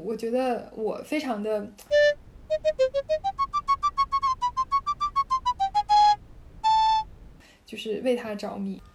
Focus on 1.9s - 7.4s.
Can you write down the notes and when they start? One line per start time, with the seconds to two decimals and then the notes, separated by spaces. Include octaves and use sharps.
1.91 D5
2.50 D#5
2.64 D#5
2.79 C5
2.94 C#5
3.09 D#5
3.24 G5
3.39 C#6
3.54 D6
3.68 C#6
3.83 D6
3.98 C#6
4.12 C#6
4.22 C#6
4.27 C6
4.42 B5
4.57 C6
4.72 C#6
4.87 D6
5.01 D6
5.16 C#6
5.31 C6
5.46 B5
5.60 G5
5.75 G#5
5.89 G#5
6.64 A5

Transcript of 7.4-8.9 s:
就是为他着迷。